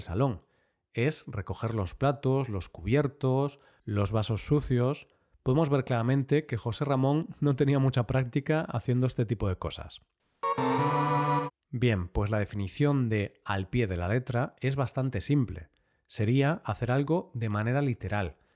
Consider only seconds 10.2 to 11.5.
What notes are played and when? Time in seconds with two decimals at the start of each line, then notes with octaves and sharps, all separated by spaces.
10.43 A#4 C#5
10.58 C3 A4 A#4
10.79 D3 B4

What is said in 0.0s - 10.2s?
salón, es recoger los platos, los cubiertos, los vasos sucios. Podemos ver claramente que José Ramón no tenía mucha práctica haciendo este tipo de cosas.